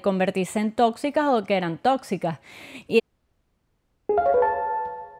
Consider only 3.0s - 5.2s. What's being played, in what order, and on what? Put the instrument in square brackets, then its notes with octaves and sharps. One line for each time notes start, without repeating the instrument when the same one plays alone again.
[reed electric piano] G#4
F5
C#5
B4
A5